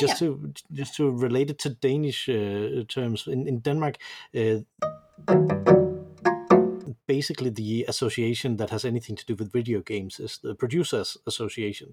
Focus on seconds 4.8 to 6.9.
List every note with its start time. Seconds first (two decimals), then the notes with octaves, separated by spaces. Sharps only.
4.82 D#5
5.28 D#2 E3 F#3 G#3
5.50 G2
5.67 F2 A#2 D3 D#3 F#3 G3
6.26 F4 G#5 A#5 C6
6.50 F#3 G#3 A3 B3 E4 F4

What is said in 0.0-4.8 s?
just to just to relate it to Danish uh, terms in in Denmark, uh,